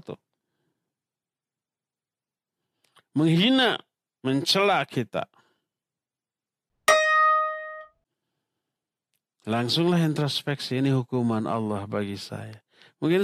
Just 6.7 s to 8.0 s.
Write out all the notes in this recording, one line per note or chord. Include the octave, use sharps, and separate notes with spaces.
D#5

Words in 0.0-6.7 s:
tuh. Menghina, mencela kita.